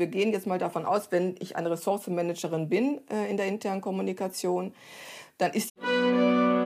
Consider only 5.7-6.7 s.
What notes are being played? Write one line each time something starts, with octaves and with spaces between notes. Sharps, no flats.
F#3 B3 D4 B4
D5